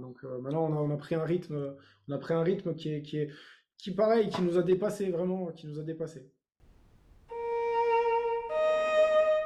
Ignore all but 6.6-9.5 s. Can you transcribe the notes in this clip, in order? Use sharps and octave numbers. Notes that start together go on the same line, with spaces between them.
A#4
D#5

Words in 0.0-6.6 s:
Donc euh, maintenant, on a, on a pris un rythme, on a pris un rythme qui est, qui est, qui pareil, qui nous a dépassé vraiment, qui nous a dépassé.